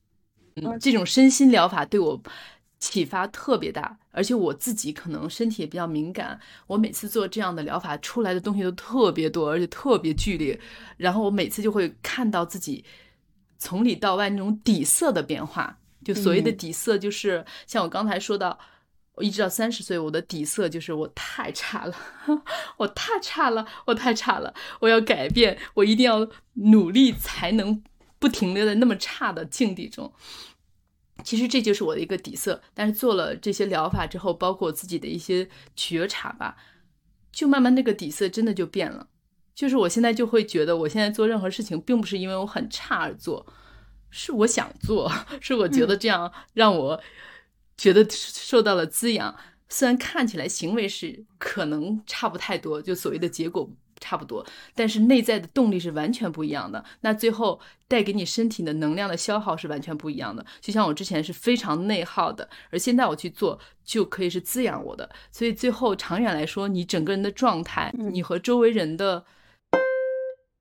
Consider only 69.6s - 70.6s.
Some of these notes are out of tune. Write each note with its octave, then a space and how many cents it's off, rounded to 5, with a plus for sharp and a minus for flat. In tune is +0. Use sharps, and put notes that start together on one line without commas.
C5 -5